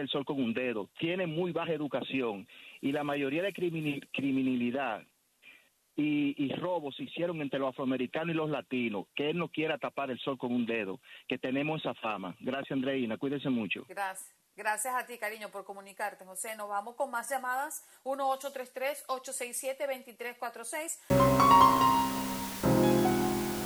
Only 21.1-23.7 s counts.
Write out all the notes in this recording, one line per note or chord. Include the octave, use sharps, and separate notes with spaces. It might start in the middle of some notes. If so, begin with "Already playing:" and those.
Already playing: C2 C3 F#3 C#4
C6
C#6
A#5
C6
A#5
C#2 C3 F3 C4 D#4
G#5
F#5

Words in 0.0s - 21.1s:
el sol con un dedo. Tiene muy baja educación y la mayoría de criminalidad y, y robos se hicieron entre los afroamericanos y los latinos. Que él no quiera tapar el sol con un dedo, que tenemos esa fama. Gracias, Andreina. Cuídense mucho. Gracias. Gracias a ti, cariño, por comunicarte, José. Nos vamos con más llamadas. 1-833-867-2346.